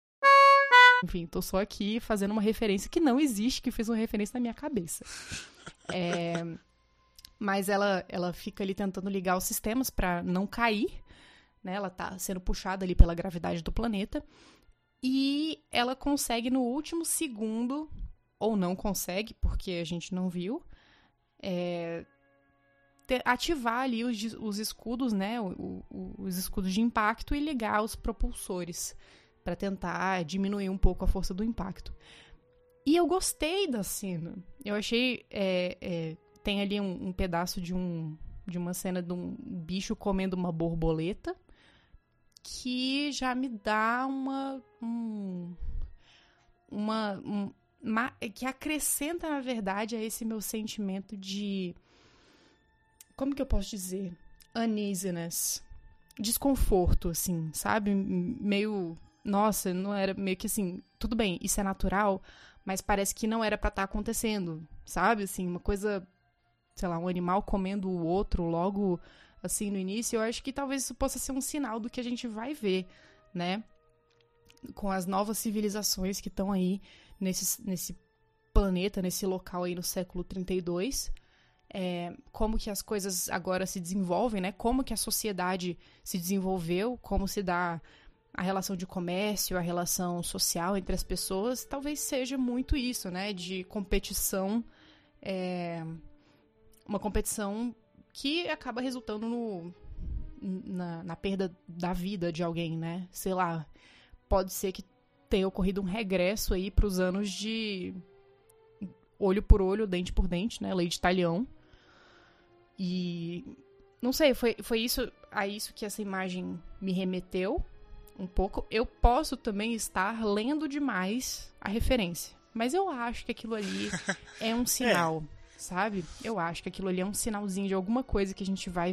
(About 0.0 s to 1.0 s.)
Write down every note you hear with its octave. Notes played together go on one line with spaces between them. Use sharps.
C#5
B4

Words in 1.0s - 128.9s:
Enfim, tô só aqui fazendo uma referência que não existe, que fez uma referência na minha cabeça. É, mas ela, ela fica ali tentando ligar os sistemas para não cair, né? Ela tá sendo puxada ali pela gravidade do planeta. E ela consegue no último segundo, ou não consegue, porque a gente não viu, é, ter, ativar ali os, os escudos, né? O, o, os escudos de impacto e ligar os propulsores para tentar diminuir um pouco a força do impacto. E eu gostei da cena. Eu achei é, é, tem ali um, um pedaço de um de uma cena de um bicho comendo uma borboleta que já me dá uma um, uma, um, que acrescenta na verdade a esse meu sentimento de como que eu posso dizer? Uneasiness. Desconforto assim sabe? Meio nossa não era meio que assim tudo bem isso é natural mas parece que não era para estar tá acontecendo sabe? Assim uma coisa sei lá um animal comendo o outro logo assim no início, eu acho que talvez isso possa ser um sinal do que a gente vai ver, né? Com as novas civilizações que estão aí nesse, nesse planeta, nesse local aí no século 32. É, como que as coisas agora se desenvolvem, né? Como que a sociedade se desenvolveu, como se dá a relação de comércio, a relação social entre as pessoas, talvez seja muito isso, né? De competição, é, uma competição que acaba resultando no, na, na, perda da vida de alguém, né? Sei lá, pode ser que tenha ocorrido um regresso aí para os anos de olho por olho, dente por dente, né? Lei de talhão. E não sei, foi, foi isso a isso que essa imagem me remeteu um pouco. Eu posso também estar lendo demais a referência, mas eu acho que aquilo ali é um sinal. É sabe? Eu acho que aquilo ali é um sinalzinho de alguma coisa que a gente vai